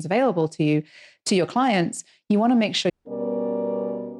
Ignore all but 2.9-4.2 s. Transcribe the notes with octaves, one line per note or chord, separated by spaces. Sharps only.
B2 G3 B3 C#4 A#4 D5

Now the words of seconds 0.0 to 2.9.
available to you to your clients, you want to make sure